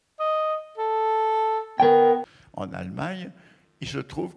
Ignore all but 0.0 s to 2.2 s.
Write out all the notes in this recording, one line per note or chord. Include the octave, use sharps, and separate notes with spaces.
D#5
A4
B3 A#4 G5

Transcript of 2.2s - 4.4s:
en Allemagne, il se trouve